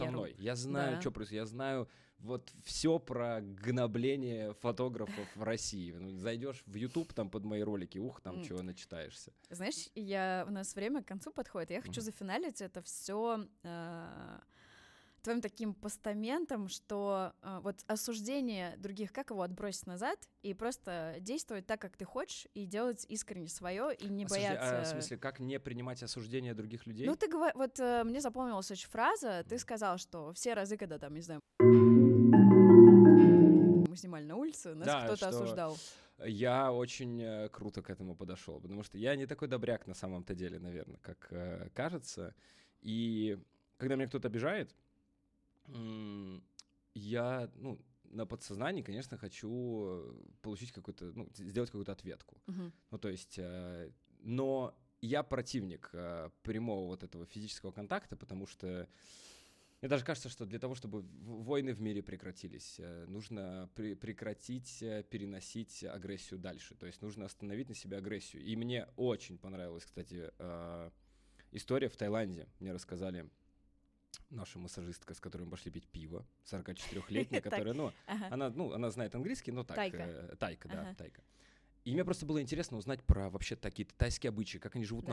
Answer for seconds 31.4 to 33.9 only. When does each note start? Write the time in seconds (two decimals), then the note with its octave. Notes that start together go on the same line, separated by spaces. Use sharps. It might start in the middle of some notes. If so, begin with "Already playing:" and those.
31.60 A#2 F#4
31.78 A#2
31.96 C4
32.14 A#2
32.33 G3 D#4
32.51 G3 F#4
32.69 A#2 F4
32.87 G3 D#4
33.05 D4 D#4
33.23 F3
33.41 D#4
33.60 F3